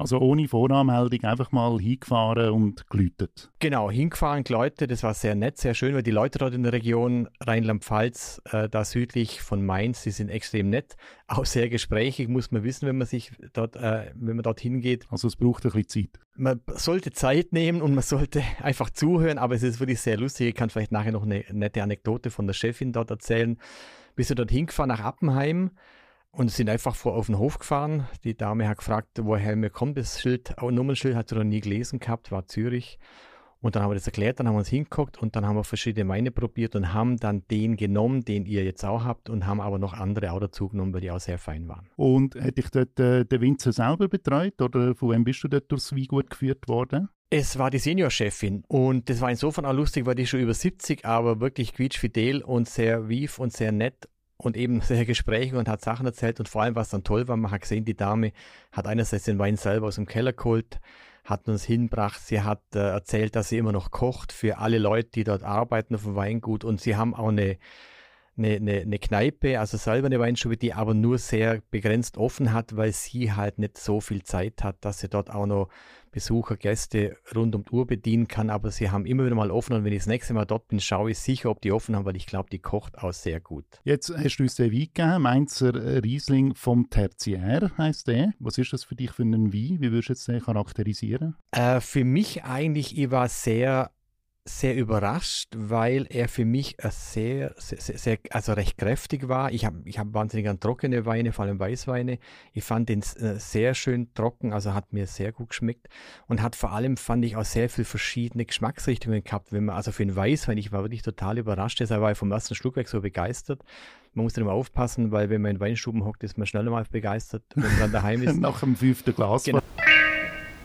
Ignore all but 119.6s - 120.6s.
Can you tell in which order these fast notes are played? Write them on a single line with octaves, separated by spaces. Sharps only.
E5 D5 D#4 C#5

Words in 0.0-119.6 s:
Also ohne Voranmeldung einfach mal hingefahren und geläutet. Genau, hingefahren, geläutet. Das war sehr nett, sehr schön, weil die Leute dort in der Region Rheinland-Pfalz, äh, da südlich von Mainz, die sind extrem nett. Auch sehr gesprächig, muss man wissen, wenn man sich dort, äh, wenn man dort hingeht. Also es braucht ein bisschen Zeit. Man sollte Zeit nehmen und man sollte einfach zuhören, aber es ist wirklich sehr lustig. Ich kann vielleicht nachher noch eine nette Anekdote von der Chefin dort erzählen. Wir sind dort hingefahren nach Appenheim und sind einfach vor auf den Hof gefahren. Die Dame hat gefragt, woher mir kommt. Das Schild, auch Nummernsschild hat sie noch nie gelesen gehabt, war Zürich. Und dann haben wir das erklärt, dann haben wir uns hingeguckt und dann haben wir verschiedene Weine probiert und haben dann den genommen, den ihr jetzt auch habt und haben aber noch andere auch dazu genommen, weil die auch sehr fein waren. Und hätte ich dort äh, den Winzer selber betreut oder von wem bist du dort durchs Weingut geführt worden? Es war die Seniorchefin und das war insofern auch lustig, weil die schon über 70, aber wirklich quietschfidel und sehr wief und sehr nett und eben sehr Gespräche und hat Sachen erzählt und vor allem, was dann toll war, man hat gesehen, die Dame hat einerseits den Wein selber aus dem Keller geholt, hat uns hinbracht. Sie hat äh, erzählt, dass sie immer noch kocht für alle Leute, die dort arbeiten auf dem Weingut. Und sie haben auch eine, eine, eine, eine Kneipe, also selber eine Weinstube, die aber nur sehr begrenzt offen hat, weil sie halt nicht so viel Zeit hat, dass sie dort auch noch Besucher, Gäste rund um die Uhr bedienen kann, aber sie haben immer wieder mal offen und wenn ich das nächste Mal dort bin, schaue ich sicher, ob die offen haben, weil ich glaube, die kocht auch sehr gut. Jetzt hast du uns den Wein gegeben, Mainzer Riesling vom Tertiär heißt der. Was ist das für dich für einen Wein? Wie würdest du jetzt den charakterisieren? Äh, für mich eigentlich, ich war sehr sehr überrascht, weil er für mich sehr, sehr, sehr also recht kräftig war. Ich habe ich hab wahnsinnig an trockene Weine, vor allem Weißweine. Ich fand den äh, sehr schön trocken, also hat mir sehr gut geschmeckt und hat vor allem, fand ich, auch sehr viel verschiedene Geschmacksrichtungen gehabt. Wenn man, also für den Weißwein, ich war wirklich total überrascht, deshalb war ich vom ersten Schluck weg so begeistert. Man muss dann immer aufpassen, weil wenn man in Weinstuben hockt, ist man schneller mal begeistert, wenn man dann daheim ist. Nach dem fünften Glas genau.